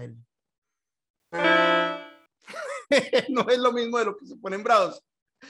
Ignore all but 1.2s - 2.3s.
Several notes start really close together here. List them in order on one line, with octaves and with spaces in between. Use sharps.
F3 D4 E4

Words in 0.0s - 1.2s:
él.